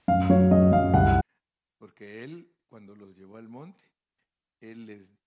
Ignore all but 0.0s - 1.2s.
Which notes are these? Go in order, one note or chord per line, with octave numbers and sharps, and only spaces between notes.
F#2 F5
F#3 C#5
F#2 D#5
F#2 F5
C2 F#5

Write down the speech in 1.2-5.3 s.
Porque él, cuando los llevó al monte, él les